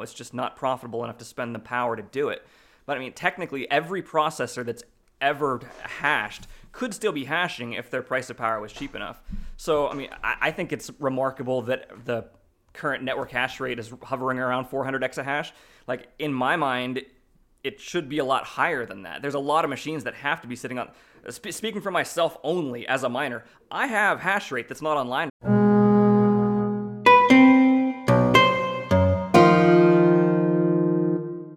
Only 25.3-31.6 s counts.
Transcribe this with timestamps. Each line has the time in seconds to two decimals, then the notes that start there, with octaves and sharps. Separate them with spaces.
25.45 B2 G#3
27.06 B4
27.30 C4
28.08 B1
28.35 C5
28.91 F#2
29.34 D#3 F3 F4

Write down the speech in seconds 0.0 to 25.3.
It's just not profitable enough to spend the power to do it. But I mean, technically, every processor that's ever hashed could still be hashing if their price of power was cheap enough. So, I mean, I, I think it's remarkable that the current network hash rate is hovering around 400 exahash. Like, in my mind, it should be a lot higher than that. There's a lot of machines that have to be sitting on. Sp- speaking for myself only as a miner, I have hash rate that's not online